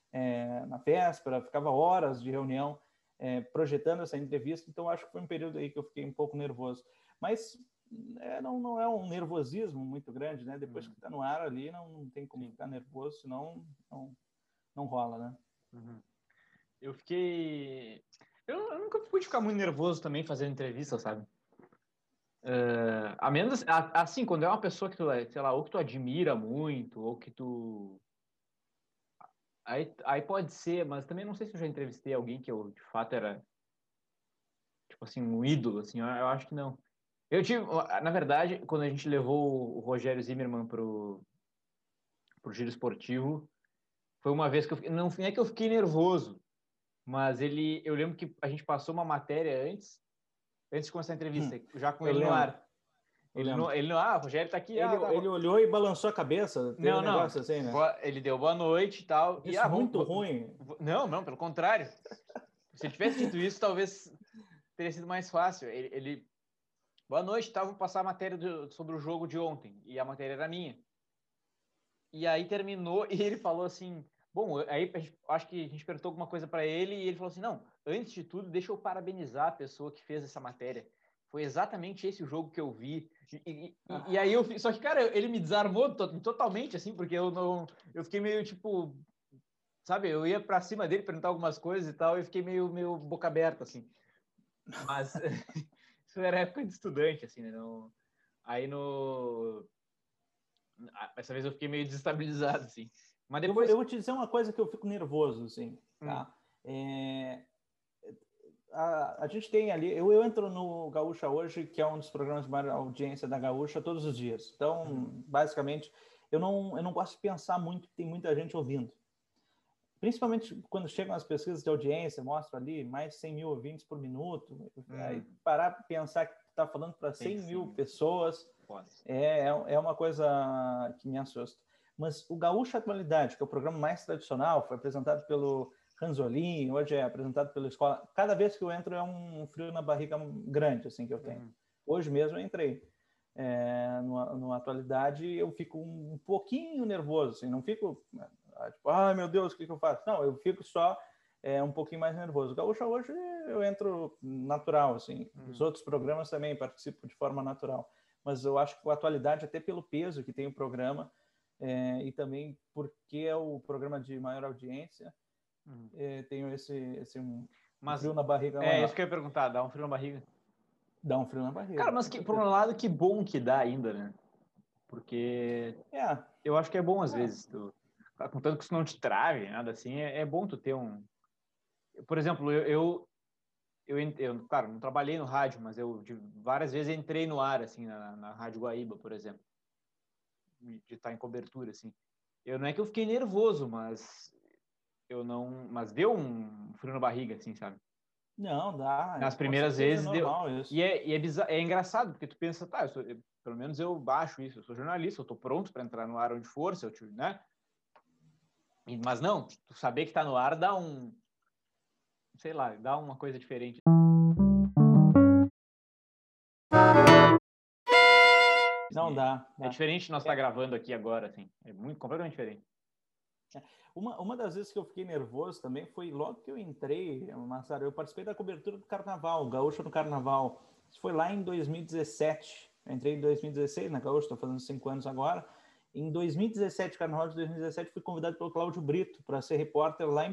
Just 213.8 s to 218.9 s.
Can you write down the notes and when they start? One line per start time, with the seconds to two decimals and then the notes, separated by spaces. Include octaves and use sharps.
213.87 E3
214.37 C#2 G3
214.77 D3 A3
214.94 D#3 G3
215.14 G2 C#4
216.73 A#2 F#3 D#4 A4
216.93 E2 D4 E4 F#4 G#4
217.07 E3 D5
217.88 B4 F5